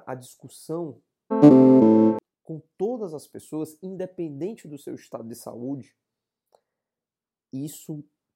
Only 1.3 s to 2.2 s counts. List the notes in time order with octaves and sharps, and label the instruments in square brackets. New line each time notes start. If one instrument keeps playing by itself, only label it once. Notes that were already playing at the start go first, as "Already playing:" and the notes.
Already playing: [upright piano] A3 C4
[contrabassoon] D3
C3
A2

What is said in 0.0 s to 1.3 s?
a discussão